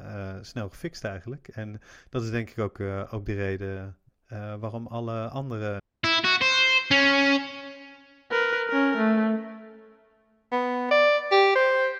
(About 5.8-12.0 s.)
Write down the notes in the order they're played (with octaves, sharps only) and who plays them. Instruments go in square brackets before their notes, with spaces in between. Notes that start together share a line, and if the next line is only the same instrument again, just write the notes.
[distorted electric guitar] E4
F#4
C5
C#4
[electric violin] A#4 B4
C#4 A#4
A3
[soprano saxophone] B3
D5
G4
C5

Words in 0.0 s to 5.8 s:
snel gefixt eigenlijk. En dat is denk ik ook, ook de reden waarom alle andere...